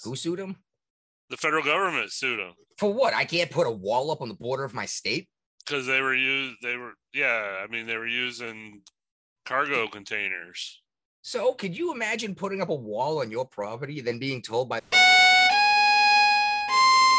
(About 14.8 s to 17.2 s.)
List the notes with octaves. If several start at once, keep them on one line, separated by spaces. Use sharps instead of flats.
F#5
G#5
C6